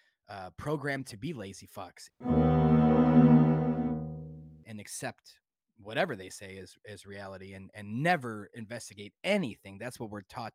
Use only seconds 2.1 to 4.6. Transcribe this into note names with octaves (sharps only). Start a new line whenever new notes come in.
D#2 B3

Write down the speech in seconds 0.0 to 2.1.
uh, programmed to be lazy fucks